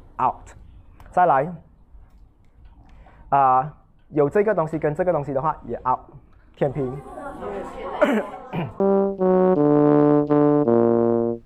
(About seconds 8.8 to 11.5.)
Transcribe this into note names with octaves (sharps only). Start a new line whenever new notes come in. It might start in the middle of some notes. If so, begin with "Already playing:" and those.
Already playing: G3
F#3
D3
D3
A#2